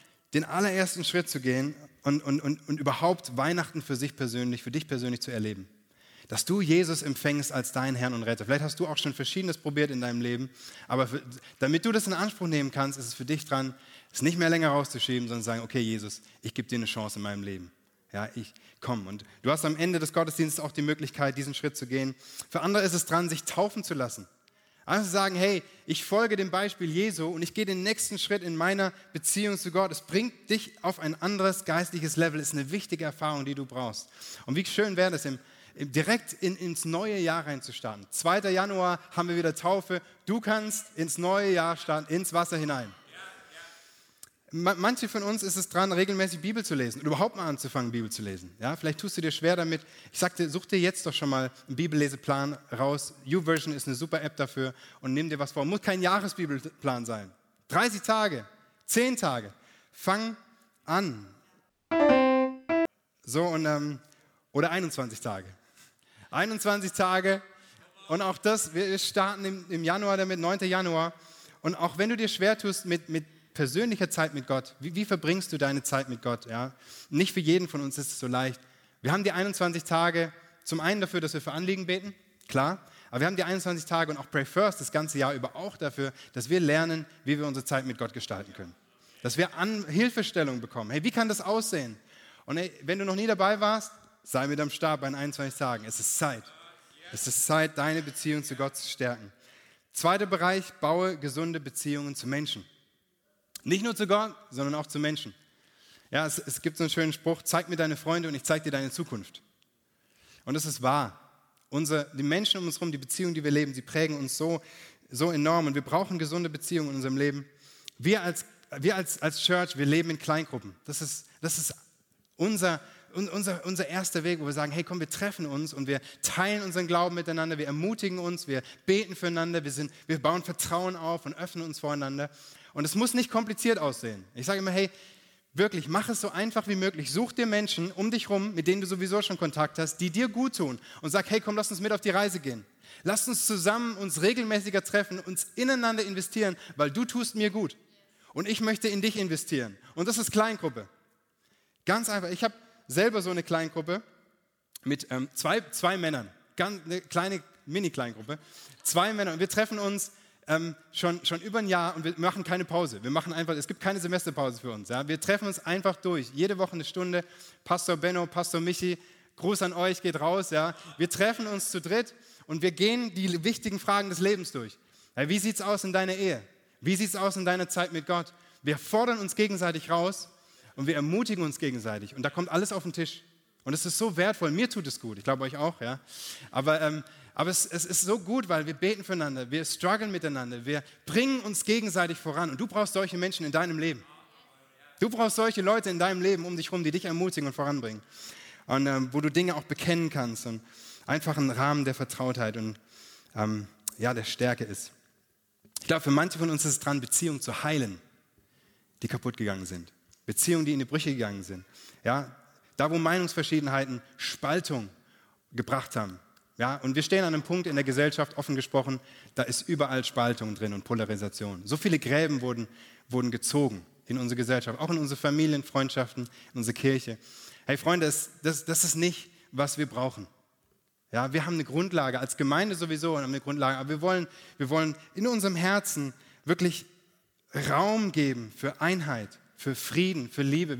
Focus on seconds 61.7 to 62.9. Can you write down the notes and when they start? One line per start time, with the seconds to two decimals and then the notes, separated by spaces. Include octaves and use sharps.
61.91 E4
62.00 D4
62.09 C4
62.69 E4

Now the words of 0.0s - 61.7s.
den allerersten Schritt zu gehen und, und, und, und überhaupt Weihnachten für sich persönlich, für dich persönlich zu erleben. dass du Jesus empfängst als deinen Herrn und Retter. Vielleicht hast du auch schon Verschiedenes probiert in deinem Leben, aber für, damit du das in Anspruch nehmen kannst, ist es für dich dran, es nicht mehr länger rauszuschieben, sondern zu sagen, okay Jesus, ich gebe dir eine Chance in meinem Leben. Ja, ich komme. Und du hast am Ende des Gottesdienstes auch die Möglichkeit, diesen Schritt zu gehen. Für andere ist es dran, sich taufen zu lassen. Also sagen, hey, ich folge dem Beispiel Jesu und ich gehe den nächsten Schritt in meiner Beziehung zu Gott. Es bringt dich auf ein anderes geistliches Level. Es ist eine wichtige Erfahrung, die du brauchst. Und wie schön wäre es, im, im, direkt in, ins neue Jahr reinzustarten. 2. Januar haben wir wieder Taufe. Du kannst ins neue Jahr starten, ins Wasser hinein. Manche von uns ist es dran, regelmäßig Bibel zu lesen und überhaupt mal anzufangen, Bibel zu lesen. Ja, vielleicht tust du dir schwer damit. Ich sagte, such dir jetzt doch schon mal einen Bibelleseplan raus. YouVersion ist eine super App dafür und nimm dir was vor. Muss kein Jahresbibelplan sein. 30 Tage, 10 Tage. Fang an.